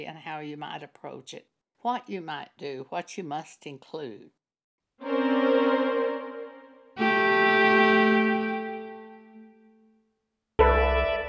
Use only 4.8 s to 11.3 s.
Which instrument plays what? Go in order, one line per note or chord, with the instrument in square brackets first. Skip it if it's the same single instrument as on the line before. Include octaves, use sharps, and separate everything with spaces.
[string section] C4 C#4 A#4 C5 D5
[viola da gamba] A3 G4
[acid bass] C2 [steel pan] A4 B4 [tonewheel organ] D5 E5